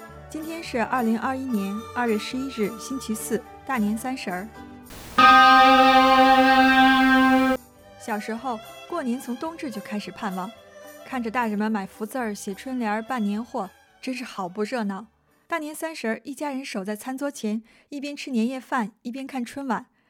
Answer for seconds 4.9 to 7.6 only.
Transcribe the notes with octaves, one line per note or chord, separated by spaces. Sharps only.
C4 D#6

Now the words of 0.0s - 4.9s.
今天是二零二一年二月十一日，星期四，大年三十儿。